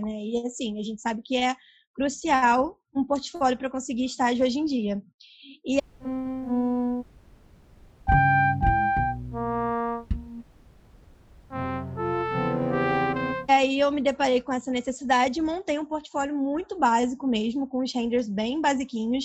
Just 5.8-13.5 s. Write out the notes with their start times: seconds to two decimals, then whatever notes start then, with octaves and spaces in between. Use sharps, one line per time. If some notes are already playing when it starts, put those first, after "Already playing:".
6.02 C4
6.44 B3
8.08 G2 C#3 G5
8.62 A2 G#3 G5
8.97 B1
9.34 A#3
10.11 A#3
11.51 F2 C3 F#3 C4
11.98 F4 A4
12.30 E2 C#3 F3 B3 C4
12.72 G4
13.15 C5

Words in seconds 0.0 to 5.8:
né? E assim, a gente sabe que é crucial um portfólio para conseguir estágio hoje em dia. E